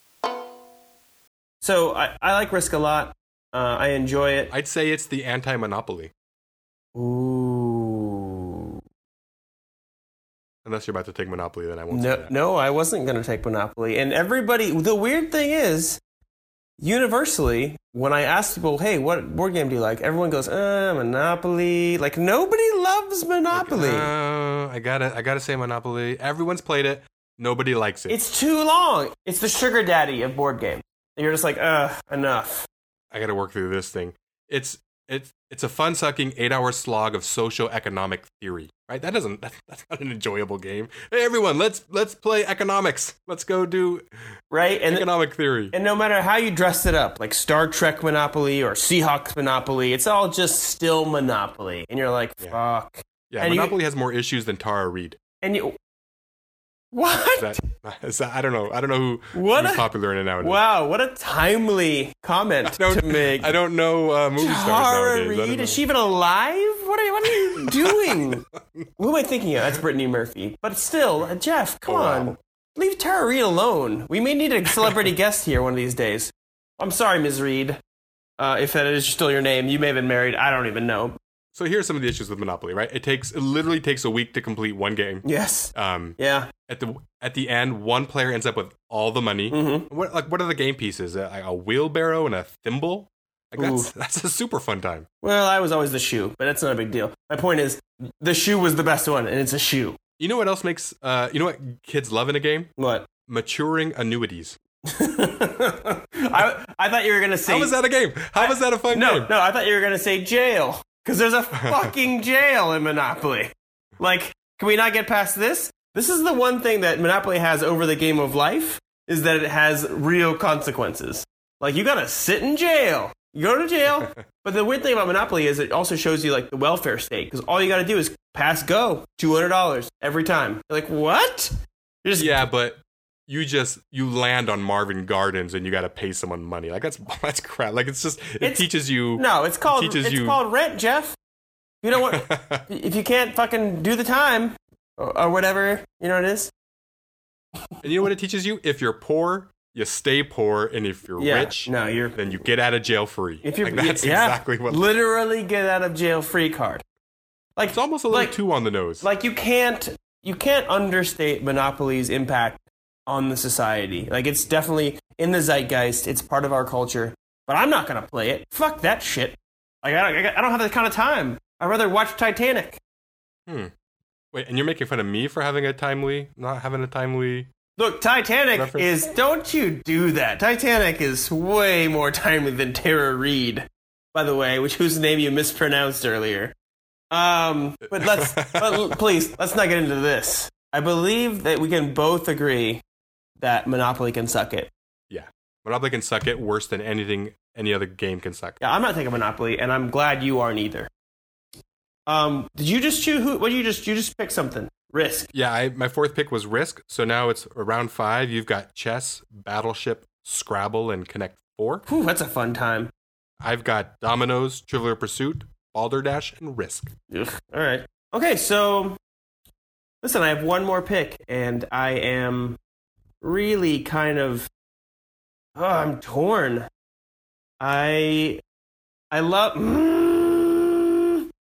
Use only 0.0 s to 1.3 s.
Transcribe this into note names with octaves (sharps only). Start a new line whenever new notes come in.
B3 F4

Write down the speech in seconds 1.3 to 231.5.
so I I like Risk a lot. Uh, I enjoy it. I'd say it's the anti-monopoly, Ooh. Unless you're about to take monopoly. Then I won't say No, that. no, I wasn't going to take Monopoly. And everybody, the weird thing is, universally, when I ask people, hey, what board game do you like? Everyone goes, uh, Monopoly. Like, nobody loves Monopoly. Uh, I gotta I gotta say monopoly. Everyone's played it. Nobody likes it. it's too long. It's the sugar daddy of board game. And you're just like, ugh, enough. I got to work through this thing. It's it's it's a fun sucking eight hour slog of socio-economic theory, right? That doesn't that's, that's not an enjoyable game. Hey everyone, let's let's play economics. Let's go do Right? And, economic theory. and no matter how you dress it up, like Star Trek Monopoly or Seahawks Monopoly, it's all just still Monopoly. And you're like, Yeah. fuck. Yeah, and you- Monopoly has more issues than Tara Reid. And you. What? Is that, that I don't know. I don't know who What who's a- popular in it nowadays. Wow, what a timely comment to make. I don't know uh, movie stars Tara don't Reid, is she even alive? What are, what are you doing? Who am I thinking of? That's Brittany Murphy. But still, uh, Jeff, come Oh, wow. on. Leave Tara Reid alone. We may need a celebrity guest here one of these days. I'm sorry, Ms. Reid. Uh, if that is still your name, you may have been married. I don't even know. So here's some of the issues with Monopoly, right? It takes it literally takes a week to complete one game. Yes. Um, Yeah. at the at the end, one player ends up with all the money. Mm-hmm. What like what are the game pieces? A, a wheelbarrow and a thimble. Like that's that's a super fun time. Well, I was always the shoe, but that's not a big deal. My point is, the shoe was the best one, and it's a shoe. You know what else makes uh you know what kids love in a game? What? Maturing annuities. I, I thought you were gonna say How was that a game? How was that a fun No, game? no, I thought you were gonna say jail because there's a fucking jail in Monopoly. Like, can we not get past this? This is the one thing that Monopoly has over the game of life is that it has real consequences. Like, you gotta sit in jail. You go to jail. but the weird thing about Monopoly is it also shows you like the welfare state because all you gotta do is pass go two hundred dollars every time. You're like, what? You're just Yeah, but you just you land on Marvin Gardens and you got to pay someone money. Like that's that's crap. Like it's just it It's- teaches you. no. It's called teaches it's you- called rent, Jeff. You know what? if you can't fucking do the time or, or whatever, you know what it is. and you know what it teaches you? If you're poor, you stay poor, and if you're Yeah, rich, no, you're then you get out of jail free. if you're like, that's yeah, exactly what. literally get out of jail free card. Like It's almost a little like- too on the nose. like you can't you can't understate Monopoly's impact on the society. Like it's definitely in the zeitgeist. It's part of our culture. But I'm not gonna play it. Fuck that shit. Like I don't, I don't have that kind of time. I'd rather watch Titanic. Hmm. Wait, and you're making fun of me for having a timely, not having a timely. Look, Titanic Reference? is. Don't you do that. Titanic is way more timely than Tara Reid, by the way, which whose name you mispronounced earlier. Um, but let's, but please, let's not get into this. I believe that we can both agree that Monopoly can suck it. Yeah, Monopoly can suck it worse than anything any other game can suck. Yeah, I'm not taking Monopoly, and I'm glad you aren't either. Um, did you just choose who? What did you just? You just pick something. Risk. Yeah, I, my fourth pick was Risk. So now it's around five. You've got Chess, Battleship, Scrabble, and Connect Four. Whew, that's a fun time. I've got Dominoes, Trivial Pursuit, Balderdash, and Risk. Ugh. All right. Okay, so listen, I have one more pick, and I am really kind of oh, I'm torn. I I love mm,